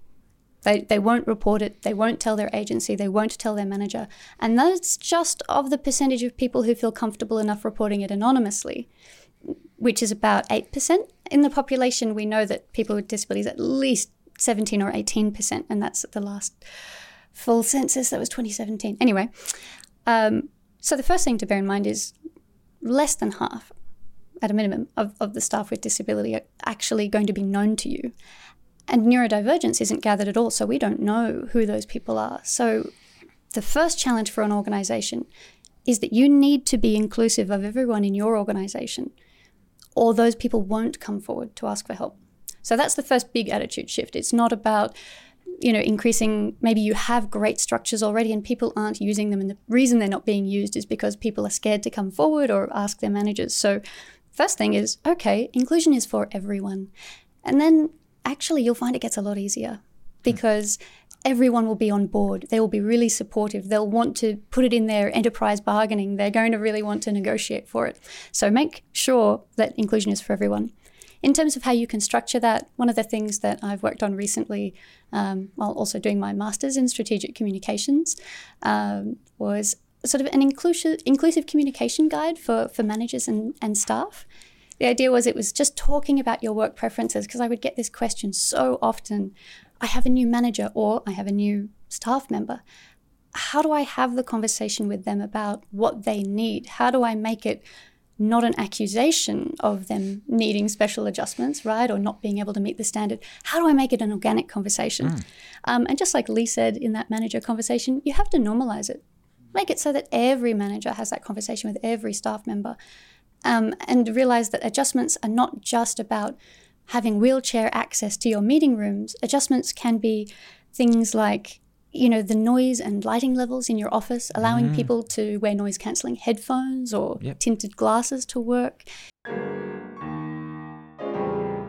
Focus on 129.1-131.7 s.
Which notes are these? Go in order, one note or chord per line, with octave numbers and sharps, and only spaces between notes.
G1 F#3 G#3 A#3 G#6
D#2 C#6
G#3 C#4 D4 F4 D#5
E2 A2 C#3 F3 G3 C4